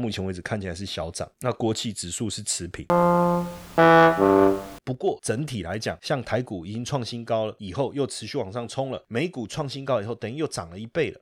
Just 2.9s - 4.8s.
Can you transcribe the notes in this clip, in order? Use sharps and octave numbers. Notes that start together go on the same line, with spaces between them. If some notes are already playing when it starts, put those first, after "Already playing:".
Already playing: F3
E3
G2